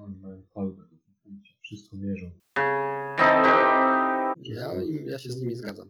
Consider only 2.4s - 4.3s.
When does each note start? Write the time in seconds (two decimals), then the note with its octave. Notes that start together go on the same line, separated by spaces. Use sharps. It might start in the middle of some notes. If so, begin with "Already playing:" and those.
2.56 C#3
3.18 E3 C4 D#4 A4
3.43 C4 D#4 G4 B4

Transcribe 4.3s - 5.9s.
Ja, Wszystko- ja się z nimi zgadzam.